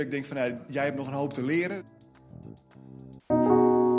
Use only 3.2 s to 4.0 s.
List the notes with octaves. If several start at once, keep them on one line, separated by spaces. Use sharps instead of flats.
B2 D#4
G#4
B2 F#4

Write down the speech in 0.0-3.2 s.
Dat ik denk van nou, jij hebt nog een hoop te leren.